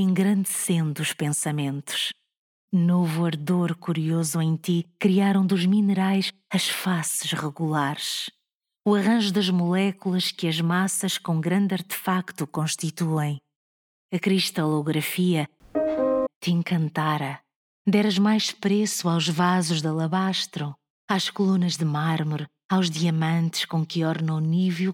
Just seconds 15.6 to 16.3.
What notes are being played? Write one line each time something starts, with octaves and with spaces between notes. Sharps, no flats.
D#4 D#5
C4 C5